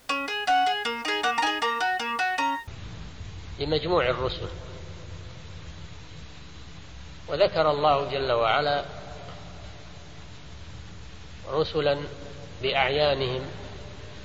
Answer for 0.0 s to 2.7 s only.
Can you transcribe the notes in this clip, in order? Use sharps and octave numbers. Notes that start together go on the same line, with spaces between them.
C#4
G#4
C#4 F#5
G#4
A#3
D#4 G#4
A#3 F#5
A#5
D#4 G#4 G#5
A#3 A#5
F#4
A#3
F#4
C#4 A#5